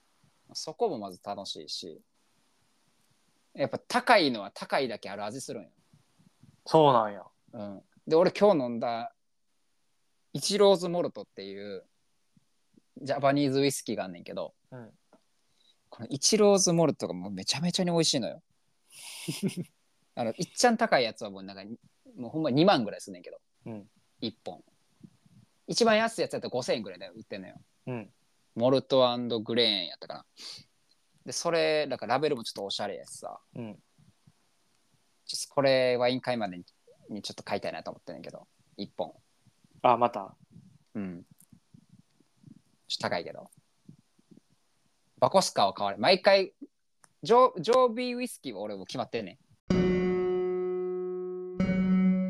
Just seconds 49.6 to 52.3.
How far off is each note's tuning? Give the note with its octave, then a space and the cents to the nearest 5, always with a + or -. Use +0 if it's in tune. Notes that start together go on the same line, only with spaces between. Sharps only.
F#3 -25
F#3 +15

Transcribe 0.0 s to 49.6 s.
そこもまず楽しいし。やっぱ高いのは高いだけある味するんよ、そうなんや。うん、で俺今日飲んだイチローズモルトっていうジャパニーズウイスキーがあんねんけどうん。このイチローズモルトがもうめちゃめちゃに美味しいのよ。あのいっちゃん高いやつはもうなんか もうほんま2万ぐらいすんねんけどうん。1本。一番安いやつやったら5000円ぐらいで売ってんのよ。うん。モルトグレーンやったかな。でそれだからラベルもちょっとおしゃれやしさうん。ちょっとこれワイン買いまでににちょっと買いたいなと思ってんねんけど 1本。あ、また。うん。ちょっと高いけど。バコスカは変わる。毎回ジョジョービーウイスキーは俺も決まってんね